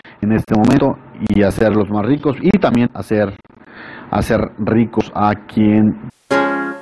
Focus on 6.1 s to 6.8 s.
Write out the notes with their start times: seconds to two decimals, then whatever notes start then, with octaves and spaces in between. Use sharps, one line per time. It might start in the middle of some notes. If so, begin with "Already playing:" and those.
6.31 F3 G#3 C#4 G#4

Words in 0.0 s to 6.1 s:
en este momento y hacerlos más ricos y también hacer, hacer ricos a quien